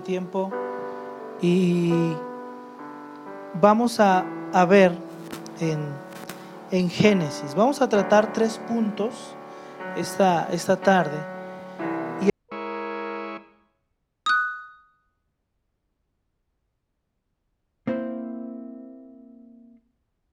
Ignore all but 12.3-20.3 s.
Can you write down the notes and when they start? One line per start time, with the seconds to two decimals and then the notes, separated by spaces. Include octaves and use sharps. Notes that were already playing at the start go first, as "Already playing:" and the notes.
12.52 G#3 E4 A#4 C#5
14.26 D#6 F#6
17.87 A#3 C4 E4 C5